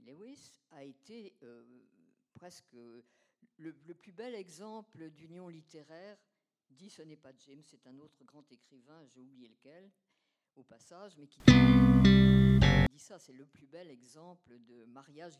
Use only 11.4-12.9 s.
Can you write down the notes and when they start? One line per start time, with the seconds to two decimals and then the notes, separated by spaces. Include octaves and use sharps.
11.48 C2 C3 B3
12.05 G3
12.61 F#1 C3